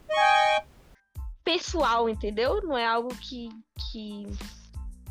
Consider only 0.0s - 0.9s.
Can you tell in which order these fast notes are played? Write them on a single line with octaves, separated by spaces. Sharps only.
D#5 C#6 G#5 G5